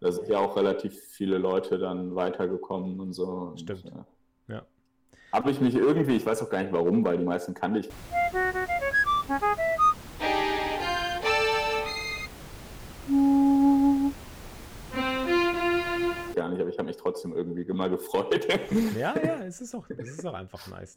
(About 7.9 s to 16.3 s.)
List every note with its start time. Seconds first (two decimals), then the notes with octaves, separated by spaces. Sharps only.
8.12 F5
8.33 F#4
8.53 F#4
8.67 F5
8.80 C#5
8.92 G#6
9.05 D6
9.28 C#4
9.41 G#4
9.57 E5
9.78 D#6
10.21 D4 D#4 G4 G#4
10.79 F4 G6
11.21 A4 D5 G5 A5 E6
11.83 D#6 C7
13.08 C#4
14.93 C4
15.27 F4
15.56 F4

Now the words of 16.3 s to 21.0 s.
gar nicht, aber ich habe mich trotzdem irgendwie immer gefreut. Ja, ja, es ist auch, es ist auch einfach nice.